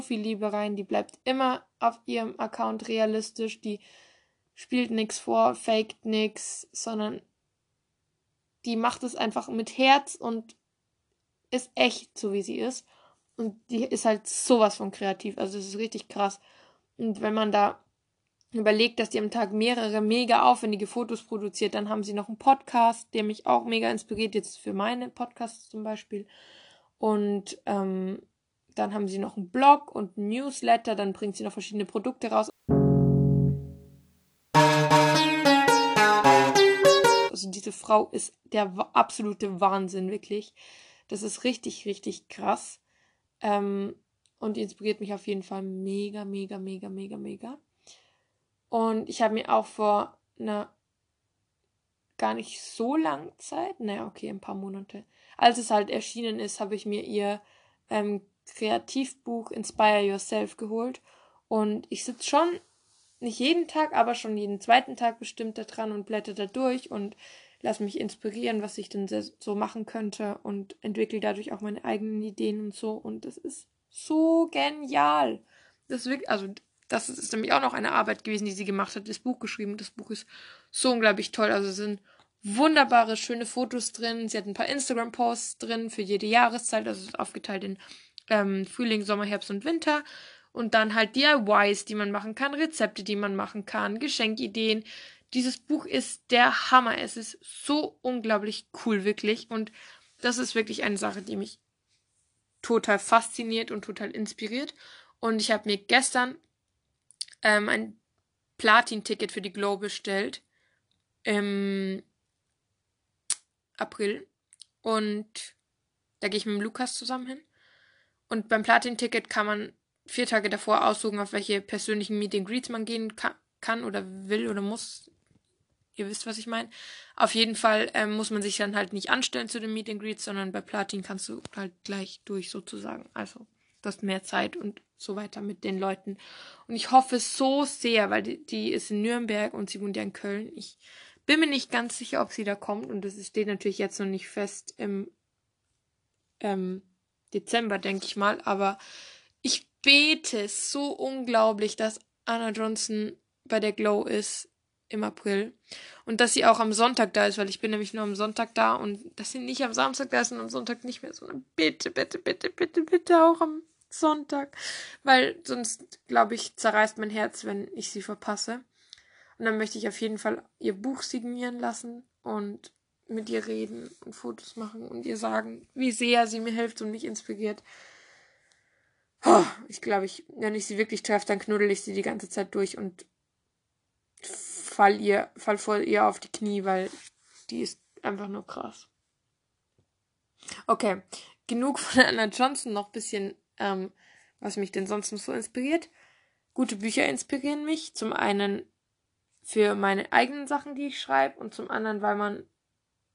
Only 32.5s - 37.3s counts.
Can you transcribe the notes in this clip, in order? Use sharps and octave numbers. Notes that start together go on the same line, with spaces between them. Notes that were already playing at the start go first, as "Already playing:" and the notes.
D#2 C#3 F#3
D3
D3
D#4
C#4
A#4
G#3
C3
G4
C#5
A#4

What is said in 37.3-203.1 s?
Also diese Frau ist der absolute Wahnsinn, wirklich. Das ist richtig, richtig krass. Ähm, und die inspiriert mich auf jeden Fall mega, mega, mega, mega, mega. Und ich habe mir auch vor einer gar nicht so langen Zeit, naja, okay, ein paar Monate, als es halt erschienen ist, habe ich mir ihr ähm, Kreativbuch Inspire Yourself geholt. Und ich sitze schon, nicht jeden Tag, aber schon jeden zweiten Tag bestimmt da dran und blätter da durch und lasse mich inspirieren, was ich denn so machen könnte und entwickle dadurch auch meine eigenen Ideen und so. Und das ist so genial. Das wirklich, also das ist nämlich auch noch eine Arbeit gewesen, die sie gemacht hat, das Buch geschrieben. Das Buch ist so unglaublich toll. Also es sind wunderbare, schöne Fotos drin. Sie hat ein paar Instagram-Posts drin für jede Jahreszeit. Also es ist aufgeteilt in ähm, Frühling, Sommer, Herbst und Winter. Und dann halt DIYs, die man machen kann, Rezepte, die man machen kann, Geschenkideen. Dieses Buch ist der Hammer. Es ist so unglaublich cool, wirklich. Und das ist wirklich eine Sache, die mich total fasziniert und total inspiriert. Und ich habe mir gestern ähm, ein Platin-Ticket für die Glow bestellt im April. Und da gehe ich mit dem Lukas zusammen hin. Und beim Platin-Ticket kann man vier Tage davor aussuchen, auf welche persönlichen Meet and Greets man gehen kann oder will oder muss. Ihr wisst, was ich meine. Auf jeden Fall ähm, muss man sich dann halt nicht anstellen zu den Meet and Greets, sondern bei Platin kannst du halt gleich durch sozusagen. Also du hast mehr Zeit und so weiter mit den Leuten. Und ich hoffe so sehr, weil die, die ist in Nürnberg und sie wohnt ja in Köln. Ich bin mir nicht ganz sicher, ob sie da kommt und das steht natürlich jetzt noch nicht fest im ähm, Dezember, denke ich mal. Aber ich bete so unglaublich, dass Anna Johnson bei der Glow ist im April. Und dass sie auch am Sonntag da ist, weil ich bin nämlich nur am Sonntag da und dass sie nicht am Samstag da ist und am Sonntag nicht mehr, sondern bitte, bitte, bitte, bitte, bitte auch am Sonntag. Weil sonst, glaube ich, zerreißt mein Herz, wenn ich sie verpasse. Und dann möchte ich auf jeden Fall ihr Buch signieren lassen und mit ihr reden und Fotos machen und ihr sagen, wie sehr sie mir hilft und mich inspiriert. Ich glaube, ich, wenn ich sie wirklich treffe, dann knuddel ich sie die ganze Zeit durch und fall ihr, fall vor ihr auf die Knie, weil die ist einfach nur krass. Okay, genug von Anna Johnson, noch bisschen, ähm, was mich denn sonst noch so inspiriert. Gute Bücher inspirieren mich. Zum einen für meine eigenen Sachen, die ich schreibe, und zum anderen, weil man